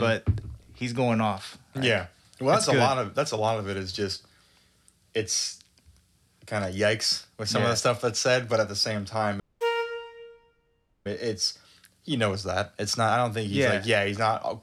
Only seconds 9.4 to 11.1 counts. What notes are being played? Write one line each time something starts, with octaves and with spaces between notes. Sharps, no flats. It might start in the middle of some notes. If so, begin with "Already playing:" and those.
A#4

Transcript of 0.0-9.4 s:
but he's going off. Yeah. Well, that's a lot of that's a lot of it is just it's kind of yikes with some of the stuff that's said, but at the same time,